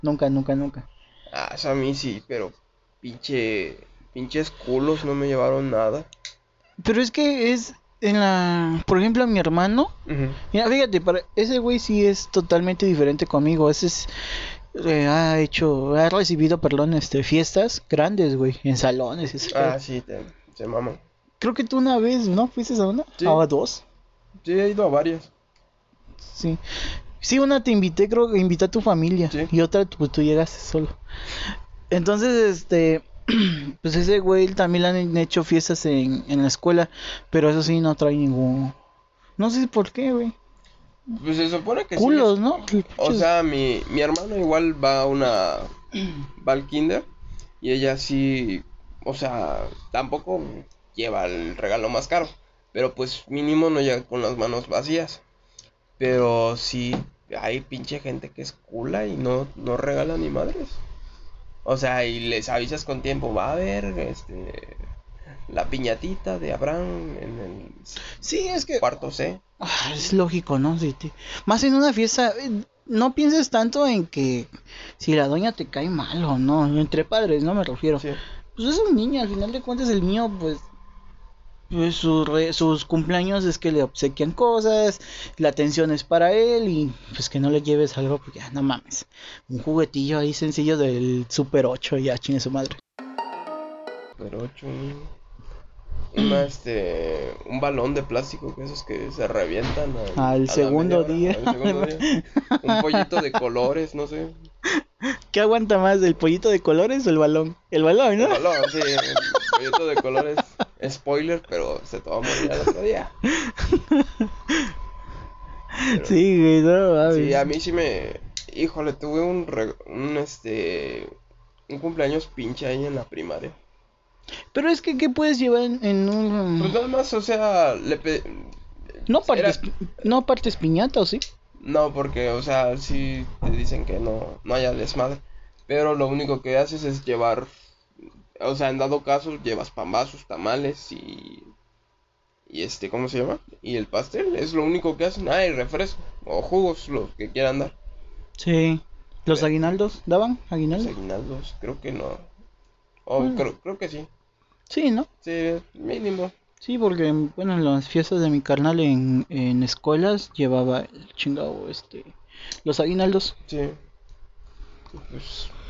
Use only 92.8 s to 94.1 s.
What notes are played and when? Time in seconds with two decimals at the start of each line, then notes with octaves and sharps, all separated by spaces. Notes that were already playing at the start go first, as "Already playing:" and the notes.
92.99 C4
93.18 A#5
93.33 F3
93.47 D#4
93.87 B4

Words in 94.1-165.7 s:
Ocho, una este un balón de plástico que esos que se revientan al, Al a la segundo hora, día. al segundo día. un pollito de colores no sé ¿Qué aguanta más, el pollito de colores o el balón? El balón, el ¿no? balón sí el pollito de colores spoiler pero se te va a morir al otro día Pero- Sí, güey, no mames. sí a mí sí me híjole tuve un re- un este un cumpleaños pinche ahí en la primaria Pero es que, ¿qué puedes llevar en, en un... pues nada más o sea le pe- No partes, era- no partes piñata, ¿o sí? No, porque, o sea, sí te dicen que no, no haya desmadre. Pero lo único que haces es llevar, o sea, en dado caso, llevas pambazos, tamales y. Y este, ¿cómo se llama? Y el pastel, es lo único que hacen. Ah, y refresco, o jugos, los que quieran dar. Sí. ¿Los Pero- aguinaldos daban? Los ¿Aguinaldos? aguinaldos, creo que no. O Mm. creo, creo que sí. Sí, ¿no? Sí, mínimo. Sí, porque, bueno, en las fiestas de mi carnal en, en escuelas llevaba el chingado, este... Los aguinaldos. Sí. Pues